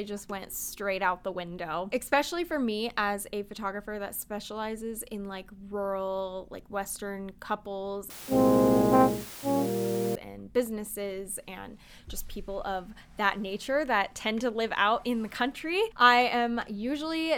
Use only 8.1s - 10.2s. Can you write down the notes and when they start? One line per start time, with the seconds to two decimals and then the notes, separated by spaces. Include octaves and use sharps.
8.31 C2 A#2 G#3 C4
8.88 C4
9.45 A#2 G3 A#3 C#4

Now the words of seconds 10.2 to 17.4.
and businesses and just people of that nature that tend to live out in the country. I am usually